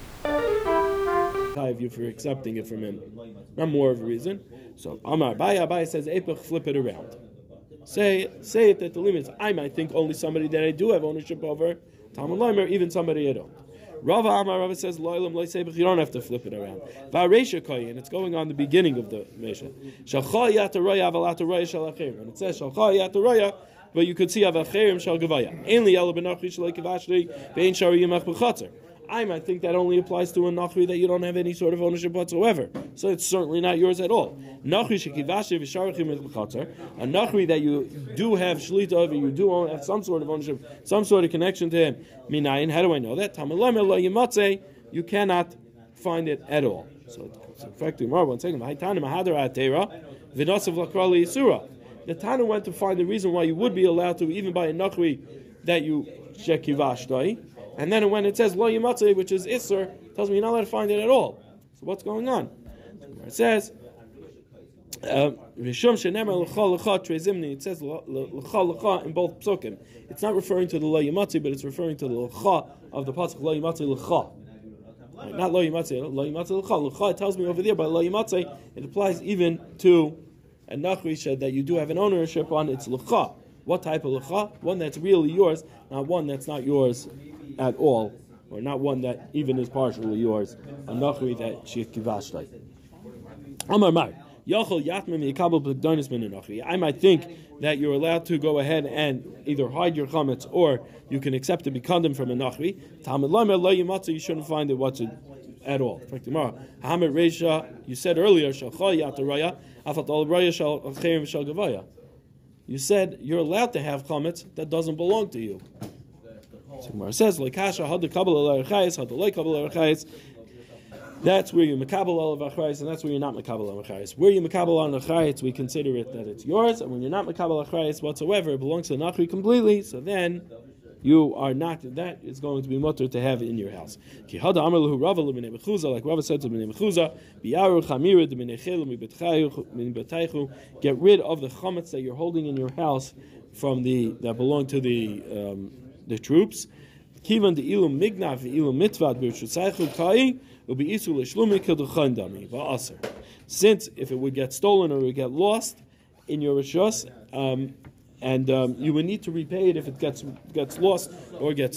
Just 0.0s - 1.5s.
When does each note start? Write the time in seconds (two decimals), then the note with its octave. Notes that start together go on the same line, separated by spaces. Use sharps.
0.25 D4 D5
0.38 A#4
0.47 G#4
0.52 A4
0.65 E4 G4
1.06 F4
1.35 G4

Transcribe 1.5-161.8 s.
of you for accepting it from him. Not more of a reason. So Amar Baya Baya says flip it around. Say say it at the limits. I might think only somebody that I do have ownership over. Talmud Leimer, even somebody I don't. Rava Amar Rava says loylam loysebich. You don't have to flip it around. Varesha koyi, and it's going on the beginning of the Mesha. Shalcha yataroya avalataraya shalachir, and it says shalcha yataroya. But you could see avachirim shal gavaya. Ainly ela benachri shalei kavashri vein shari yimach b'chatzer. I might think that only applies to a nachri that you don't have any sort of ownership whatsoever. So it's certainly not yours at all. Nachri A nachri that you do have shlita over, you do have some sort of ownership, some sort of connection to him. Minayin, how do I know that? Tamalam you cannot find it at all. So it's effectively more. One second. The Tana went to find the reason why you would be allowed to, even by a nachri that you shekivashdai. And then when it says lo which is isser, tells me you're not allowed to find it at all. So what's going on? It says. Um, it says in both psukim. It's not referring to the lo but it's referring to the l'cha of the pasuk lo yimatzi l'cha. Right, not lo yimatzi, lo l'cha. L'cha it tells me over there, but lo it applies even to a nachri said that you do have an ownership on. It's l'cha. What type of l'cha? One that's really yours, not one that's not yours at all, or not one that even is partially yours, a nachri that she. Amar Mar. I might think that you're allowed to go ahead and either hide your chametz or you can accept to be condemned from a nachri. Talmud Lamer Lo Yimatzu, you shouldn't find it what's at all. In fact, tomorrow, Hamid Reisha, you said earlier, Shalcha Yataraya, Afat Al Raya Shal Cherim Shal Gavaya. You said you're allowed to have chametz that doesn't belong to you. So Gemara says, "Lekasha had the kabbalah l'archayis, had the loy kabbalah l'archayis." That's where you're makabel al achrayis, and that's where you're not makabel al achrayis. Where you makabel al achrayis, we consider it that it's yours, and when you're not makabel achrayis whatsoever, it belongs to the nachri completely. So then you are not. That is going to be mutter to have in your house. Ki hada amar lehu Rava lebnei mechuza, like Rava said to bnei mechuza, biyaru chamira de bnei chelu mi betaychu. Get rid of the chametz that you're holding in your house from the that belong to the um, the troops. Kivan de ilum mignav ilum mitvat b'rshusaychu kai ubi isu l'shlumi keduchandami va'aser. Since if it would get stolen or it would get lost in your rishus, um, and um, you would need to repay it if it gets gets lost or gets